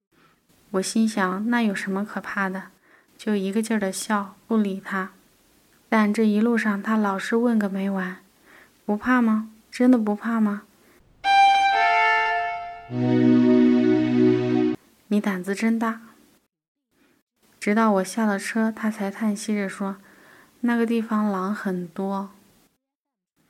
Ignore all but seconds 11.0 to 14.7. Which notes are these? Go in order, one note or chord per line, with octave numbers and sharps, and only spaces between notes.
G5
A4 F5
B2 B3 D#4 F#4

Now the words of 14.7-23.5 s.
你胆子真大！直到我下了车，他才叹息着说：“那个地方狼很多。”